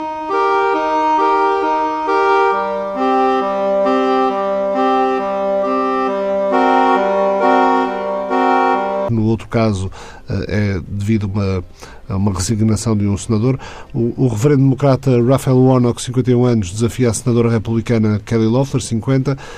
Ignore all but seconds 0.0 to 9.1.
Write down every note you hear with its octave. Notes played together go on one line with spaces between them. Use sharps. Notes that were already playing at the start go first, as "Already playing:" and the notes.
Already playing: D#4
G4 A#4
D#4
G4 A#4
D#4
G4 A#4
G3
C4 G4
G3
C4 G4
G3
C4 G4
G3
C4 G4
G3
C4 F#4 A#4
G3
C4 F#4 A#4
G3
C4 F#4 A#4
G3